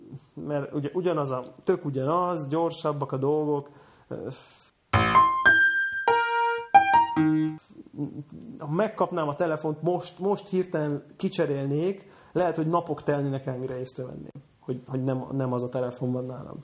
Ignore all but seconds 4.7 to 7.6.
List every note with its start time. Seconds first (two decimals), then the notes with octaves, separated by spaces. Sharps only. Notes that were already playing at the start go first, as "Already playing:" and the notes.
4.93 A1
5.15 C6
5.46 G6
6.08 A#4
6.74 G5
6.94 A#5
7.16 D#3